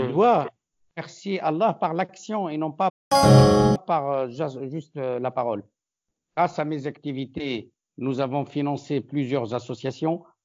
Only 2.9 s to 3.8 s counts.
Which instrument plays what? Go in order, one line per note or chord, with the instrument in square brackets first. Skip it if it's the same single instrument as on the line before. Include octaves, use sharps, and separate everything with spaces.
[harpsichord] C#4 F5
[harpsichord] G#2 F#3 [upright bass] C3
[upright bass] F2
A3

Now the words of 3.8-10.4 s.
par euh, juste euh, la parole. Grâce à mes activités, nous avons financé plusieurs associations.